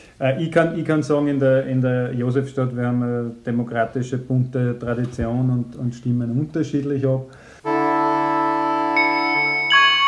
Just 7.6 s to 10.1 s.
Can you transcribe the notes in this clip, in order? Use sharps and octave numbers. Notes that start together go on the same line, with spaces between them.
D3 E4 A4
C#7
C#6 G#6 F#7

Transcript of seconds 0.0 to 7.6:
Äh, ich, kann, ich kann sagen, in der, in der Josefstadt, wir haben eine demokratische, bunte Tradition und, und stimmen unterschiedlich ab.